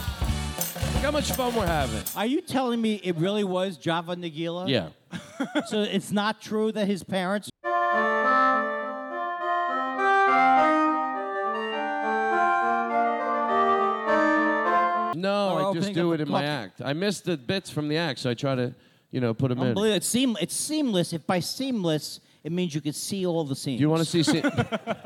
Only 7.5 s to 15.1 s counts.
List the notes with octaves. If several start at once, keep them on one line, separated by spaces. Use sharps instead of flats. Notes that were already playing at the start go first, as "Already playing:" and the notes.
F4 D5
A3
C4
A3
C4
F4
F4 D#5
C4
G4 G5
C4 F5
D#4 D#5
C4
G4 D5
D5
A3
A#5
D4 G5
A3
F4
A#3
D4 F5
D#5
A#3 C5
D5
G4 D#5
A3
D#4 D5
A3
F4 C5
A3